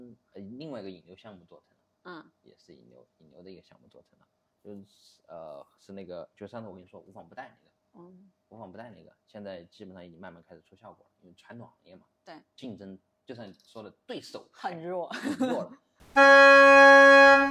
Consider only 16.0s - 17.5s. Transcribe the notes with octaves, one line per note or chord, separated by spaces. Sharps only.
C#4 G#5